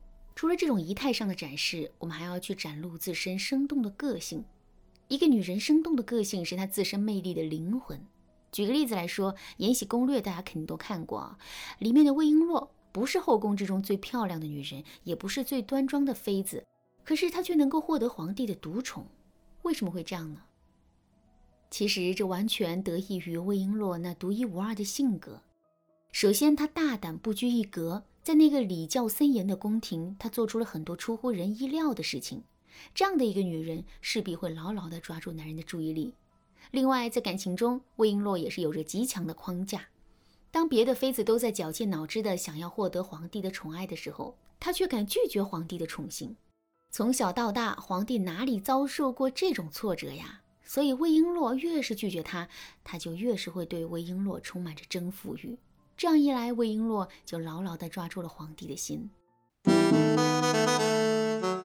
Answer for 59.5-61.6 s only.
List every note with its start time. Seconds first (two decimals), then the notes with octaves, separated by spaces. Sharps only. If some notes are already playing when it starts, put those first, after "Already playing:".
59.67 E3 G3
59.91 D#3 A3
60.17 B3
60.42 B3
60.53 A3
60.66 B3
60.79 A3
61.41 F#3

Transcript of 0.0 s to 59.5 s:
除了这种仪态上的展示，我们还要去展露自身生动的个性。一个女人生动的个性是她自身魅力的灵魂。举个例子来说，《延禧攻略》大家肯定都看过啊，里面的魏璎珞不是后宫之中最漂亮的女人，也不是最端庄的妃子，可是她却能够获得皇帝的独宠。为什么会这样呢？其实这完全得益于魏璎珞那独一无二的性格。首先，她大胆不拘一格。在那个礼教森严的宫廷，她做出了很多出乎人意料的事情。这样的一个女人，势必会牢牢地抓住男人的注意力。另外，在感情中，魏璎珞也是有着极强的框架。当别的妃子都在绞尽脑汁地想要获得皇帝的宠爱的时候，她却敢拒绝皇帝的宠幸。从小到大，皇帝哪里遭受过这种挫折呀？所以，魏璎珞越是拒绝他，他就越是会对魏璎珞充满着征服欲。这样一来，魏璎珞就牢牢地抓住了皇帝的心。